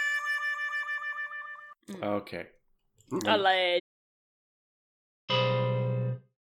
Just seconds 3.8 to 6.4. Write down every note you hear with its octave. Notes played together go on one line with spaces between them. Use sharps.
B1 G3 G#4 C5 B5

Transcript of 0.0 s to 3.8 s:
Ja, Okej. Alla är